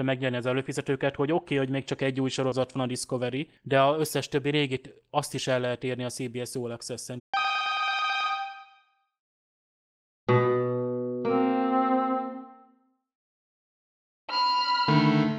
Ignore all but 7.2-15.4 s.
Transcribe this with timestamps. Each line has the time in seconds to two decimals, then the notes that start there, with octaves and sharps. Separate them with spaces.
7.34 G5 D#6
10.29 B2
11.25 A#3 C4
14.29 B5 F6
14.88 D3 D#3 A3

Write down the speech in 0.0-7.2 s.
megnyerni az előfizetőket, hogy oké, okay, hogy még csak egy új sorozat van a Discovery, de az összes többi régit azt is el lehet érni a CBS All Access-en.